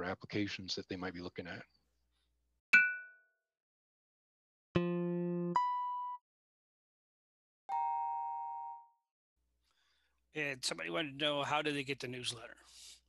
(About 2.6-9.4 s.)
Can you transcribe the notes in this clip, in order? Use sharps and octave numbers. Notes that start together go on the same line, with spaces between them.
F#6 D7 E7
F3
B5
G5 A#5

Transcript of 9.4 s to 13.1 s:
And somebody wanted to know how do they get the newsletter